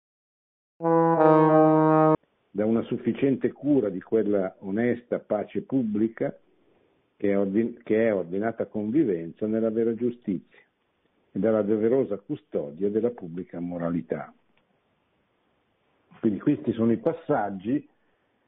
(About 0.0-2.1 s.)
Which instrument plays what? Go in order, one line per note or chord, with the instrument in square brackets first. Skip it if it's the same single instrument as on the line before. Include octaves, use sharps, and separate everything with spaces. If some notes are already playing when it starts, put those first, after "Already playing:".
[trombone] E3
D#3
D#3